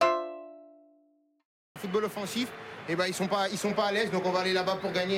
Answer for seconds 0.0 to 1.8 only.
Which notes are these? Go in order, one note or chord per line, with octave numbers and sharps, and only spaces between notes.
D4 F4 C5 E5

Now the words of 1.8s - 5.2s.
football offensif, et ben ils sont sont pas à l'aise, donc on va aller là-bas pour gagner